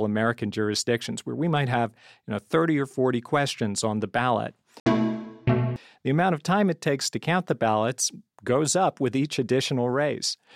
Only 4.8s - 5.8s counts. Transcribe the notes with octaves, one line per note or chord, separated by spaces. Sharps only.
B2 A3 E4
B2 A3